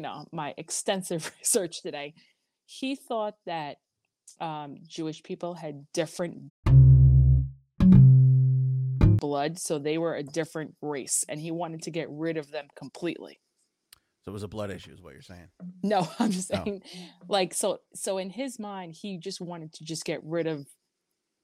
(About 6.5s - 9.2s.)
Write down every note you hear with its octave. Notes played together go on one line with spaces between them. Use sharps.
C#2 C3
F#3
C3 C4
G#2 F3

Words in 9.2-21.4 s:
blood, so they were a different race, and he wanted to get rid of them completely. So it was a blood issue, is what you're saying. No, I'm just Oh. saying, like, so, so in his mind, he just wanted to just get rid of